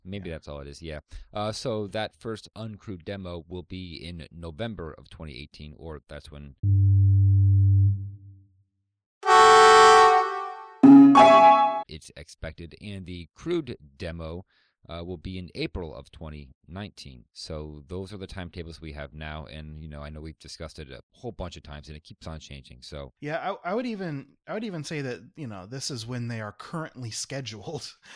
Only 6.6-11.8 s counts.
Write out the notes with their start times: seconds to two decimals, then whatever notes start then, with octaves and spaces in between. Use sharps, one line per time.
6.63 G2
9.26 F#4 G4 A4
10.83 C#3
11.15 E5 G#5 C#6